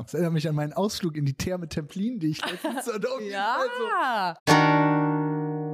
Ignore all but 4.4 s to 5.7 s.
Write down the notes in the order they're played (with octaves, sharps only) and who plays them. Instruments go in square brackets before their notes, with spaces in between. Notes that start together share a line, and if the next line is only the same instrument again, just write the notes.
[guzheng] D#3 D4 F#4 A#4